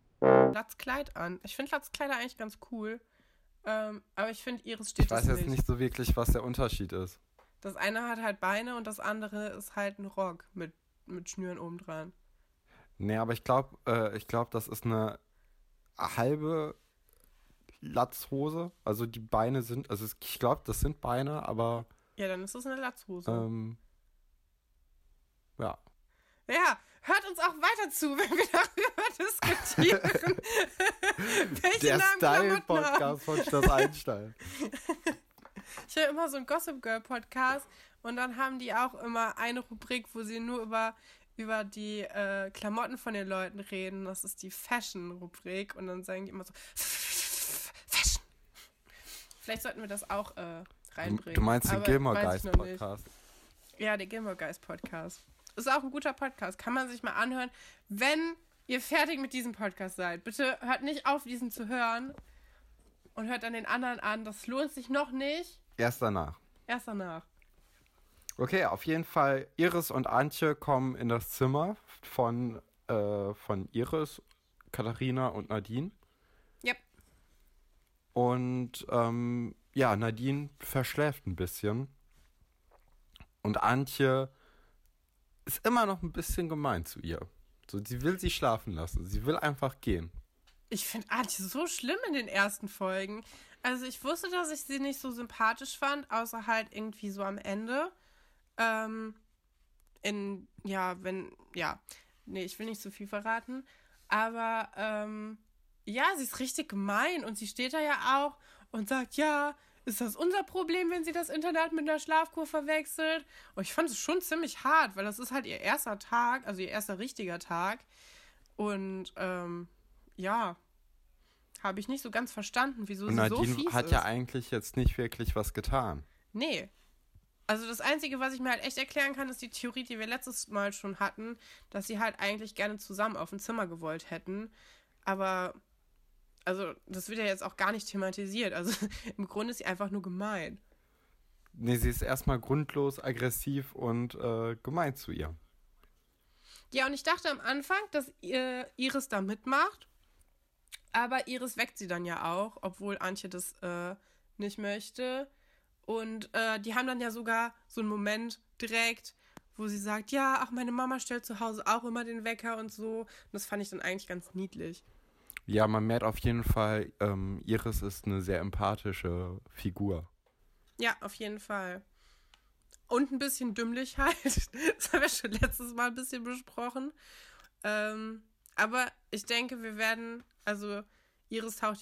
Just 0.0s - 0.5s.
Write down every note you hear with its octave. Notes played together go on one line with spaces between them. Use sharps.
C2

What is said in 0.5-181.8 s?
Latzkleid an. Ich finde Latzkleider eigentlich ganz cool. Ähm, aber ich finde, Iris steht Ich weiß jetzt nicht so wirklich, was der Unterschied ist. Das eine hat halt Beine und das andere ist halt ein Rock mit, mit Schnüren oben dran. Nee, aber ich glaube, äh, ich glaube, das ist eine halbe Latzhose. Also die Beine sind, also ich glaube, das sind Beine, aber. Ja, dann ist das eine Latzhose. Ähm, ja. Ja, hört uns auch weiter zu, wenn wir darüber diskutieren. Welche Der Style-Podcast von Stadt Einstein. Ich höre immer so einen Gossip Girl Podcast und dann haben die auch immer eine Rubrik, wo sie nur über, über die äh, Klamotten von den Leuten reden. Das ist die Fashion-Rubrik und dann sagen die immer so Fashion. Vielleicht sollten wir das auch äh, reinbringen. Du meinst den Gilmore Guys Podcast? Ja, den Gilmore Guys Podcast. Ist auch ein guter Podcast. Kann man sich mal anhören. Wenn ihr fertig mit diesem Podcast seid, bitte hört nicht auf, diesen zu hören und hört dann den anderen an. Das lohnt sich noch nicht. Erst danach. Erst danach. Okay, auf jeden Fall. Iris und Antje kommen in das Zimmer von, äh, von Iris, Katharina und Nadine. Yep. Und ähm, ja, Nadine verschläft ein bisschen. Und Antje ist immer noch ein bisschen gemein zu ihr. So, sie will sie schlafen lassen. Sie will einfach gehen. Ich finde Antje so schlimm in den ersten Folgen. Also ich wusste, dass ich sie nicht so sympathisch fand, außer halt irgendwie so am Ende. Ähm, in, ja, wenn, ja, nee, ich will nicht zu viel verraten. Aber, ähm, ja, sie ist richtig gemein und sie steht da ja auch und sagt, ja, ist das unser Problem, wenn sie das Internat mit einer Schlafkur verwechselt? Und ich fand es schon ziemlich hart, weil das ist halt ihr erster Tag, also ihr erster richtiger Tag. Und ähm, ja, habe ich nicht so ganz verstanden, wieso sie Nadine so fies hat ist. ja eigentlich jetzt nicht wirklich was getan. Nee. Also das Einzige, was ich mir halt echt erklären kann, ist die Theorie, die wir letztes Mal schon hatten, dass sie halt eigentlich gerne zusammen auf ein Zimmer gewollt hätten. Aber, also das wird ja jetzt auch gar nicht thematisiert. Also im Grunde ist sie einfach nur gemein. Nee, sie ist erstmal grundlos aggressiv und äh, gemein zu ihr. Ja, und ich dachte am Anfang, dass ihr Iris da mitmacht. Aber Iris weckt sie dann ja auch, obwohl Antje das äh, nicht möchte. Und äh, die haben dann ja sogar so einen Moment direkt, wo sie sagt, ja, ach, meine Mama stellt zu Hause auch immer den Wecker und so. Und das fand ich dann eigentlich ganz niedlich. Ja, man merkt auf jeden Fall, ähm, Iris ist eine sehr empathische Figur. Ja, auf jeden Fall. Und ein bisschen dümmlich halt. Das haben wir schon letztes Mal ein bisschen besprochen. Ähm, aber ich denke, wir werden, also Iris taucht